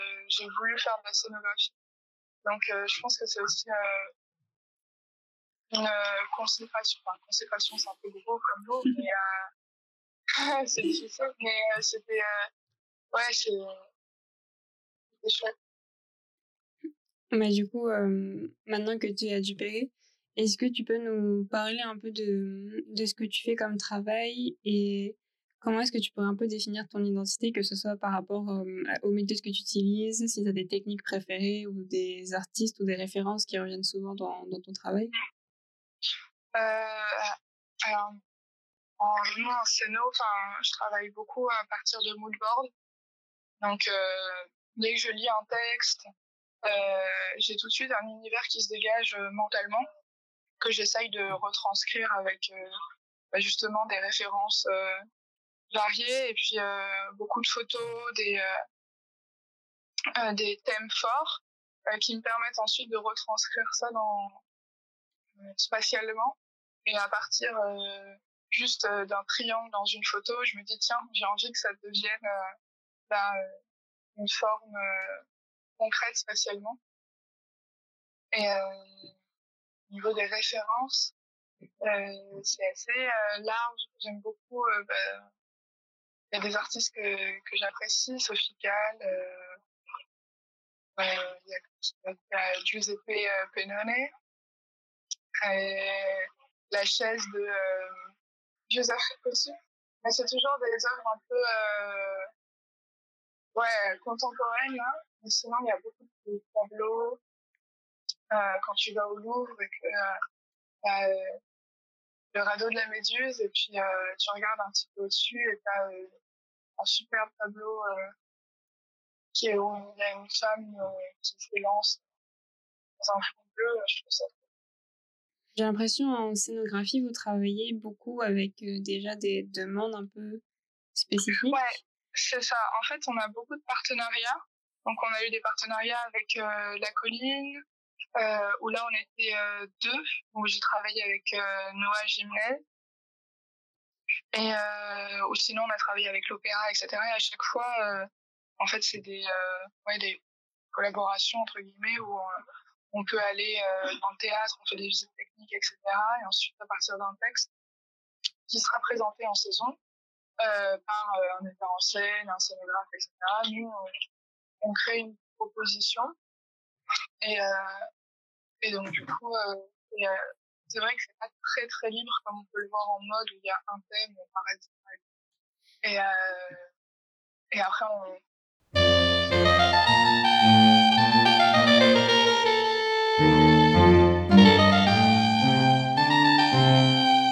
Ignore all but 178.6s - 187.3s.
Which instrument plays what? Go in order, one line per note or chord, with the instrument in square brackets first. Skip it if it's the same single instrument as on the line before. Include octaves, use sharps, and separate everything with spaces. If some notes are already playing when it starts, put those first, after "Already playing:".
[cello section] F2 F3 [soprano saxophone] D5
[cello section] F2 F3 [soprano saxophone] C5
[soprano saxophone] D#5
F5
A5
[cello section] A#2 [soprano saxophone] A#5
[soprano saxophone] A5
G5
[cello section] A2
[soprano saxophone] G5
[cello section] A#2 [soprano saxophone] A5
[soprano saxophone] A5
G5
F5
[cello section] A#2 [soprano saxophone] D#5
[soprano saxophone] D5
C5
A#4
A#4
A#4
A4
A4
[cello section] D#2 D#3
F2 F3
[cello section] G2 G3 [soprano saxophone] F4
[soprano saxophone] A#4
A4
D#5
F5
[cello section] A2 A3 [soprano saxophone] G5
[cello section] C3 C4
[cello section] D3 D4 [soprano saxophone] A5
[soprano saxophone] A#5
A5
G5
[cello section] C3 C4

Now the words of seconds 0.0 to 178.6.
j'ai voulu faire de la scénographie. Donc euh, je pense que c'est aussi euh, une consécration. Enfin, consécration, c'est un peu gros comme mot, mais c'est difficile. Mais c'était. ouais, c'était chouette. Mais du coup, maintenant que tu es à Dupéré, est-ce que tu peux nous parler un peu de, de ce que tu fais comme travail et Comment est-ce que tu pourrais un peu définir ton identité, que ce soit par rapport euh, aux méthodes que tu utilises, si tu as des techniques préférées ou des artistes ou des références qui reviennent souvent dans, ton travail? Euh, Alors, en, en scéno, je travaille beaucoup à partir de moodboard. Donc, euh, dès que je lis un texte, euh, j'ai tout de suite un univers qui se dégage euh, mentalement, que j'essaye de retranscrire avec bah, justement des références variés et puis euh, beaucoup de photos, des, euh, euh, des thèmes forts qui me permettent ensuite de retranscrire ça dans, spatialement. Et à partir juste d'un triangle dans une photo, je me dis tiens, j'ai envie que ça devienne ben, une forme concrète spatialement. Et au niveau des références, euh, c'est assez large. J'aime beaucoup ben, il y a des artistes que, que j'apprécie, Sophie Gall, euh, il, y a, Giuseppe euh, Pennone, la chaise de euh, Joseph aussi. Mais c'est toujours des œuvres un peu euh, ouais, contemporaines. Hein. Mais sinon, il y a beaucoup de tableaux. Quand tu vas au Louvre et que le radeau de la Méduse et puis euh, tu regardes un petit peu au-dessus et tu as euh, un superbe tableau euh, qui est où il y a une femme qui se lance dans un fond bleu. Je trouve ça j'ai l'impression en scénographie, vous travaillez beaucoup avec déjà des demandes un peu spécifiques. Ouais, c'est ça. En fait, on a beaucoup de partenariats. Donc, on a eu des partenariats avec La Colline, euh, où là on était euh, deux, où j'ai travaillé avec euh, Noah. Et ou sinon on a travaillé avec l'opéra, etc. Et à chaque fois, en fait, c'est des, ouais, des collaborations entre guillemets où on, peut aller dans le théâtre, on fait des visites techniques, etc. Et ensuite, à partir d'un texte qui sera présenté en saison euh, par un metteur en scène, un scénographe, etc. Nous, on crée une proposition et, euh, et donc, du coup, euh, euh, c'est vrai que c'est pas très, très libre comme on peut le voir en mode où il y a un thème, par exemple. Et, et après, on,